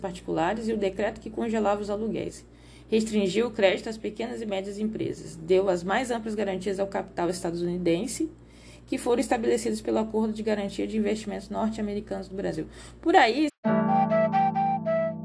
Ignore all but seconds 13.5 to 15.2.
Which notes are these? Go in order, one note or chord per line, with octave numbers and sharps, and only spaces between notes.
G2 E3 A3 E5
G5
E5
G5
G5
E5